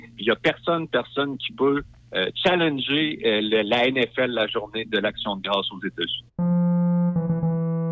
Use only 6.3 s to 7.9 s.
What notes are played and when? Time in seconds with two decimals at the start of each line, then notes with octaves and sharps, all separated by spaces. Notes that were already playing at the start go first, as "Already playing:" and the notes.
6.39 F3
7.16 E3
7.29 E3
7.43 E3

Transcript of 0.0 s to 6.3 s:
Il y a personne, personne qui peut euh, challenger euh, le- la NFL la journée de l'Action de grâce aux États-Unis.